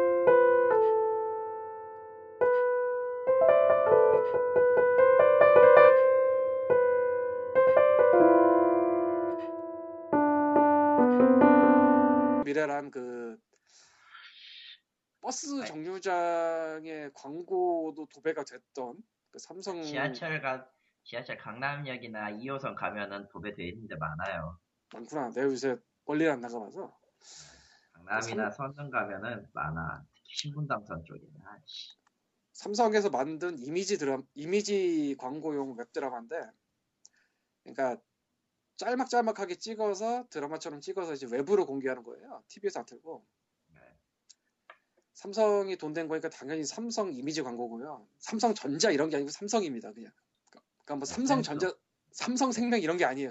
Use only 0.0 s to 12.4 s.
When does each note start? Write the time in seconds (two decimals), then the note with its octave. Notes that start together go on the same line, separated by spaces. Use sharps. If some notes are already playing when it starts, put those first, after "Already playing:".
Already playing: F4 C5
0.27 B4
0.70 A4
2.41 B4
3.27 C5
3.41 E5
3.48 D5
3.70 D5
3.86 A4
3.91 B4
4.13 B4
4.34 B4
4.56 B4
4.77 B4
4.98 C5
5.19 D5
5.41 D5
5.56 B4
5.63 C5
5.77 D5
5.84 C5
6.70 B4
7.55 C5
7.67 C5
7.77 D5
7.99 B4
8.13 F4
8.20 E4
10.13 D4
10.56 D4
10.98 B3
11.20 C4
11.41 D4
11.63 C4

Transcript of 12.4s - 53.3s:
미래란 그 버스 아이. 정류장의 광고도 도배가 됐던 그 삼성 지하철 가 지하철 강남역이나 2호선 가면은 도배돼 있는 데 많아요. 많구나. 내가 요새 멀리 안 나가봐서 강남이나 선릉 가면은 많아. 특히 신분당선. 아이씨. 삼성에서 만든 이미지 드라 이미지 광고용 웹 드라마인데 그러니까 짤막짤막하게 찍어서 드라마처럼 찍어서 이제 외부로 공개하는 거예요. TV에서 안 틀고. 네. 삼성이 돈된 거니까 당연히 삼성 이미지 광고고요. 삼성전자 이런 게 아니고 삼성입니다. 그냥. 그러니까 뭐 네, 삼성전자, 삼성생명 이런 게 아니에요.